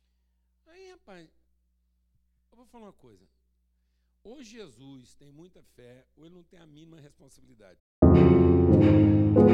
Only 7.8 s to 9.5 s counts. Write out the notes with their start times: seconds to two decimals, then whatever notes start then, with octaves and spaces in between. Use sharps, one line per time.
8.02 F2 C#3 F#3
8.69 G#2 D#3 G#3 C4
9.36 F3 G#3 B3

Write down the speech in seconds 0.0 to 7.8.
Aí, rapaz, eu vou falar uma coisa. Ou Jesus tem muita fé, ou ele não tem a mínima responsabilidade.